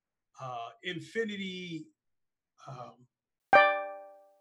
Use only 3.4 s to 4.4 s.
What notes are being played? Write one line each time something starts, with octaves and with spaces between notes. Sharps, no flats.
D5 G5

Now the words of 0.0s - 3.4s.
uh, Infinity. Um,